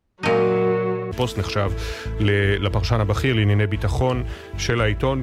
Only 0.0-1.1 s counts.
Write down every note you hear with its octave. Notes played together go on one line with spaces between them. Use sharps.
A#2 F#3 D#4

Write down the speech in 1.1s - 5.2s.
פוסט נחשב לפרשן הבכיר לענייני ביטחון של העיתון.